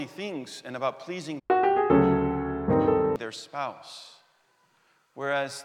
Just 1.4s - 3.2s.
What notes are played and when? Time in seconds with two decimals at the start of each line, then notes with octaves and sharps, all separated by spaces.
1.50 F#4
1.63 G4
1.76 G#4
1.90 D2 C#3 F#3 A3 C#4 A4
2.68 G2 D#3 G3 C4 D#4
2.87 A4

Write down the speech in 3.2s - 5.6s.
their spouse. Whereas